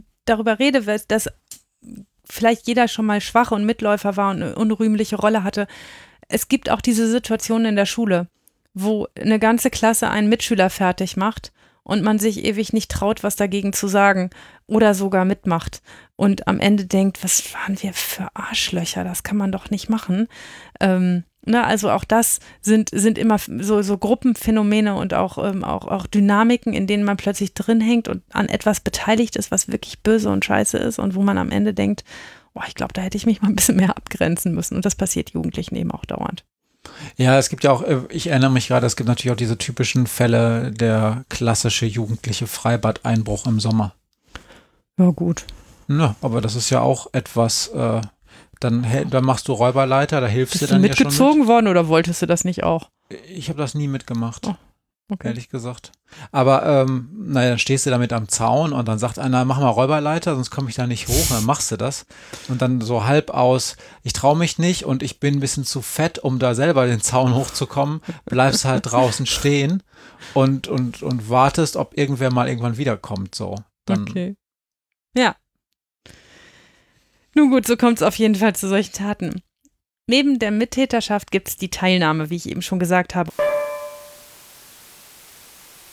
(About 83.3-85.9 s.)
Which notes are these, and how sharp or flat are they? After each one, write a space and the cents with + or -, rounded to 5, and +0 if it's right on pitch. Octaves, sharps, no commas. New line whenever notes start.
D5 +0 C6 -35